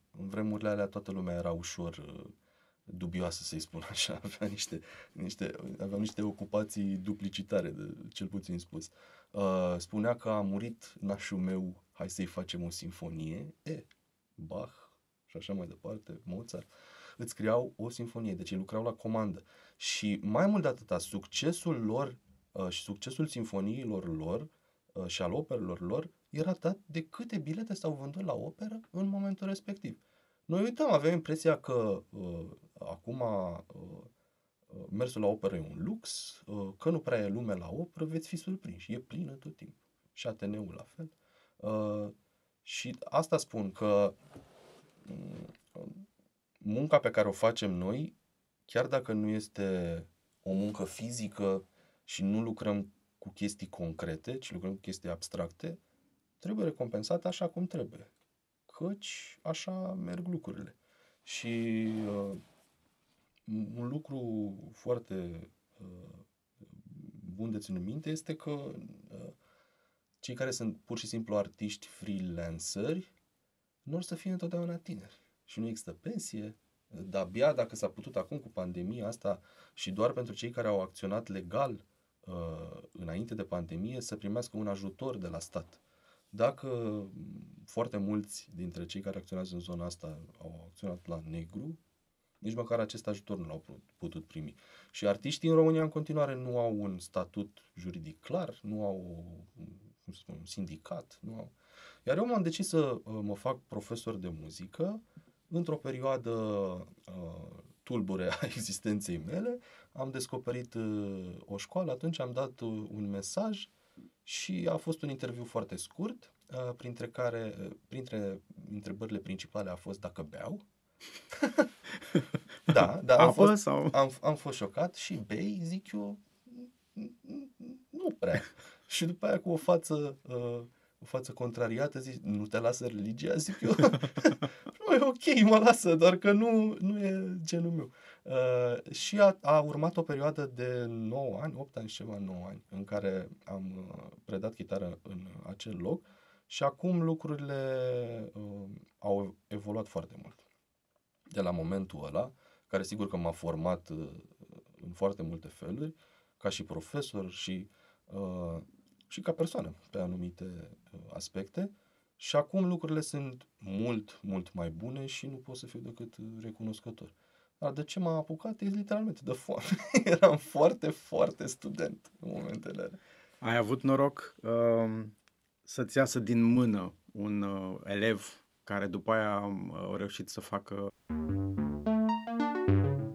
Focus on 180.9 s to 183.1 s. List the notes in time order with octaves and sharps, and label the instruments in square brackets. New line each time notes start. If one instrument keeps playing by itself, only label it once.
[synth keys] D#2
G2
D2
A3
A#5
A#3
D4
F#4
G2
C#3
A2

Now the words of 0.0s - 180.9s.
în vremurile alea toată lumea era ușor uh, dubioasă, să-i spun așa, avea niște, niște, avea niște ocupații duplicitare, de, cel puțin spus. Uh, spunea că a murit nașul meu, hai să-i facem o sinfonie, e, Bach și așa mai departe, Mozart. Uh, îți scriau o sinfonie, deci ei lucrau la comandă. Și mai mult de atâta, succesul lor uh, și succesul sinfoniilor lor uh, și al operelor lor era dat de câte bilete s-au vândut la operă în momentul respectiv. Noi uităm, avem impresia că uh, acum uh, uh mersul la operă e un lux, uh, că nu prea e lume la operă, veți fi surprinși. E plină tot timpul. Și Ateneul la fel. Uh, și asta spun că um, munca pe care o facem noi, chiar dacă nu este o muncă fizică și nu lucrăm cu chestii concrete, ci lucrăm cu chestii abstracte, trebuie recompensată așa cum trebuie. Căci așa merg lucrurile. Și uh, un lucru foarte uh, bun de ținut minte este că uh, cei care sunt pur și simplu artiști freelanceri nu or să fie întotdeauna tineri și nu există pensie, dar abia dacă s-a putut acum cu pandemia asta și doar pentru cei care au acționat legal uh, înainte de pandemie să primească un ajutor de la stat. Dacă foarte mulți dintre cei care acționează în zona asta au acționat la negru, nici măcar acest ajutor nu l-au putut primi. Și artiștii în România în continuare nu au un statut juridic clar, nu au cum să spun, un sindicat, nu au. Iar eu m-am decis să uh, mă fac profesor de muzică într-o perioadă uh, tulbure a existenței mele, am descoperit uh, o școală, atunci am dat uh, un mesaj și a fost un interviu foarte scurt, uh, printre care, uh, printre întrebările principale a fost dacă beau. da, da, am fost, sau? Am, am fost șocat și bei, zic eu, nu prea. și după aia cu o față uh, o față contrariată, zici, nu te lasă religia? Zic eu, nu e ok, mă lasă, doar că nu, nu e genul meu. Uh, și a, a urmat o perioadă de 9 ani, 8 ani și ceva, 9 ani, în care am uh, predat chitară în acel loc și acum lucrurile uh, au evoluat foarte mult. De la momentul ăla, care sigur că m-a format uh, în foarte multe feluri, ca și profesor și uh, și ca persoană pe anumite uh, aspecte. Și acum lucrurile sunt mult, mult mai bune și nu pot să fiu decât uh, recunoscător. Dar de ce m-am apucat? E literalmente de foame. Eram foarte, foarte student în momentele alea. Ai avut noroc uh, să-ți iasă din mână un uh, elev care după aia uh, a reușit să facă